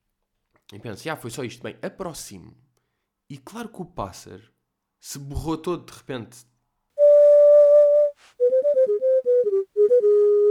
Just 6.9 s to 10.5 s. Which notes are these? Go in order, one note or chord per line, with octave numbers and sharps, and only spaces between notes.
D5
B4
C5
D5
C5
G#4
C5
B4
G#4
G4
G#4
B4
G#4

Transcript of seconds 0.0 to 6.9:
E penso, ah, foi só isto. Bem, aproximo. E claro que o pássaro se borrou todo de repente.